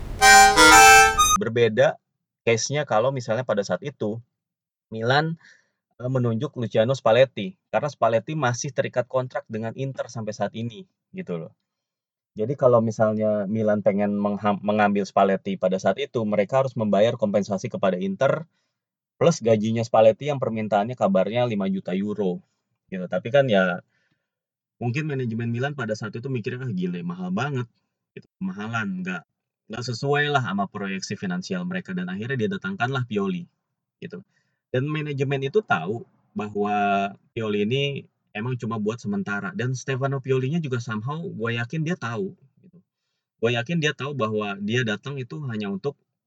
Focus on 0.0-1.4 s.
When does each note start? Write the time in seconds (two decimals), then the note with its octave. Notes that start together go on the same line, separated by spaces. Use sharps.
0.21 G#3 G5
0.57 D#3 B4
0.71 A4 G5
1.18 D#6